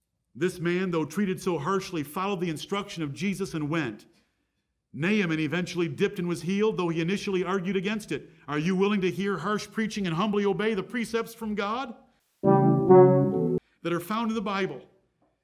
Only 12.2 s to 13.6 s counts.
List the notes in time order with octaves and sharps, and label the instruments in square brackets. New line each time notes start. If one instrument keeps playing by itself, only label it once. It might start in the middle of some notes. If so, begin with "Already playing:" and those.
[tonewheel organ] C#3 E3 A3 C#4 E4 [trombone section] G3
[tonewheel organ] C#3 G3 C#4 F#4 [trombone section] F#3
[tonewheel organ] E3 B3 F#4 A4